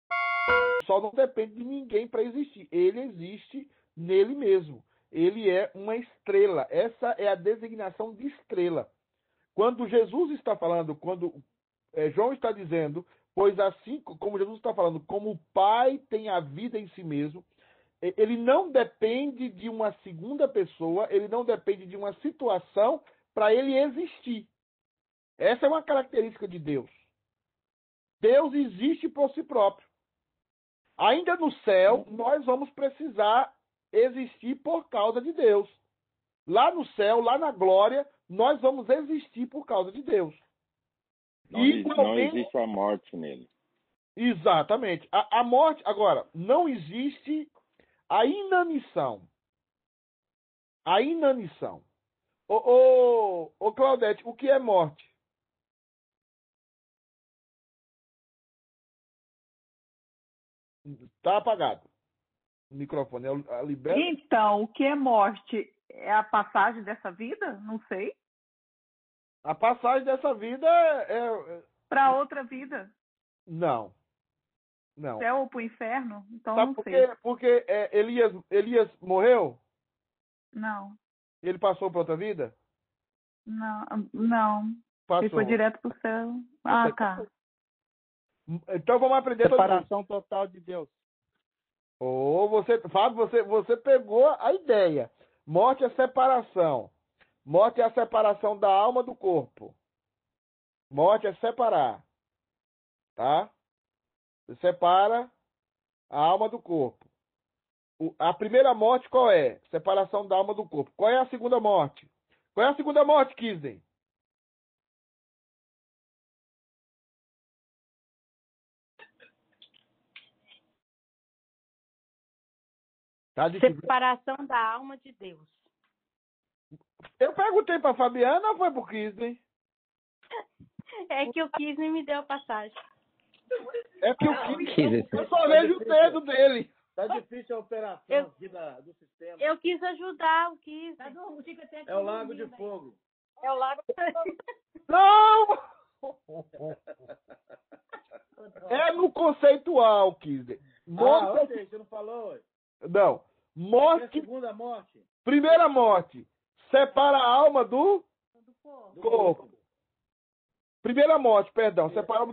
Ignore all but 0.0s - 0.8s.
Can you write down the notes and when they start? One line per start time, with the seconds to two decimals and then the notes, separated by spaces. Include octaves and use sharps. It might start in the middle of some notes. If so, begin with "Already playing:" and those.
0.11 F5 C#6
0.48 B4 F6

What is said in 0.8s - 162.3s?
Sol não depende de ninguém para existir. Ele existe nele mesmo. Ele é uma estrela. Essa é a designação de estrela. Quando Jesus está falando, quando é, João está dizendo, pois assim como Jesus está falando, como o Pai tem a vida em si mesmo, ele não depende de uma segunda pessoa, ele não depende de uma situação para ele existir. Essa é uma característica de Deus. Deus existe por si próprio. Ainda no céu, nós vamos precisar existir por causa de Deus. Lá no céu, lá na glória, nós vamos existir por causa de Deus. Não, não existe a morte nele. Exatamente. A, a, morte, agora, não existe a inanição. A inanição. Ô, ô, ô Claudete, o que é morte? Tá apagado. O microfone. É libera... Então, o que é morte? É a passagem dessa vida? Não sei. A passagem dessa vida é. é... Para outra vida? Não. Não. Céu ou para o inferno? Então Sabe não por sei. quê? Porque é, Elias, Elias morreu? Não. Ele passou para outra vida? Não. Não. Passou. Ele foi direto para o céu. Ah, tá. Então vamos aprender Separação total de Deus. Ou oh, você, Fábio, você, você pegou a ideia. Morte é separação. Morte é a separação da alma do corpo. Morte é separar. Tá? Você separa a alma do corpo. O, a primeira morte qual é? Separação da alma do corpo. Qual é a segunda morte? Qual é a segunda morte, Kisden? Tá Separação da alma de Deus. Eu perguntei para Fabiana ou foi pro Kisney? É que o Kisney me deu a passagem. É que o Kisney. Eu só vejo o dedo dele. Tá difícil a operação Eu- aqui da, do sistema. Eu quis ajudar o Kisney. É o Lago de Fogo. É o lago de fogo. Não! É no conceitual, Kisney. Ah, Morte. ok, você não falou? Não. A Morte. segunda morte? Primeira morte. Separa a alma do corpo. Primeira morte, perdão, separamos